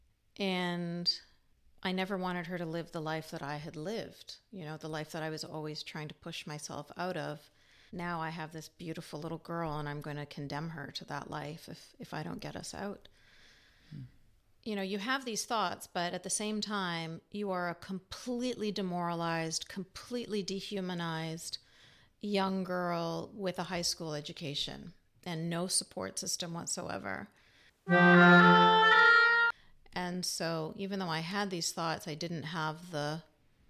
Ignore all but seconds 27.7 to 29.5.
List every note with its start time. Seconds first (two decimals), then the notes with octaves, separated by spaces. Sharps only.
27.88 F3 G4
28.14 F4
28.40 A4
28.83 A4
28.92 A#4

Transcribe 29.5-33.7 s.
And so, even though I had these thoughts, I didn't have the